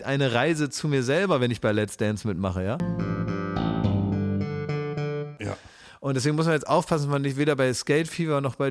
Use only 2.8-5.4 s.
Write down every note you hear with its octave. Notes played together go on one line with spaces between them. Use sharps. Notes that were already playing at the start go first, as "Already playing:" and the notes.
Already playing: A1 F3
G2
G2
A1
G2
D3
D3
D3
D3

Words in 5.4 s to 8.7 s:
Ja. Und deswegen muss man jetzt aufpassen, dass man nicht weder bei Skate Fever noch bei